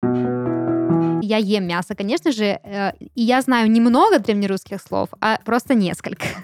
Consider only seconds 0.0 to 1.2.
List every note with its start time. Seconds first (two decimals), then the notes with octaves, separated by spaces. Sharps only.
0.03 B2
0.25 B3
0.46 E4
0.68 E4
0.89 E3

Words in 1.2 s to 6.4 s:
Я ем мясо, конечно же. э, И я знаю немного древнерусских слов, а просто несколько.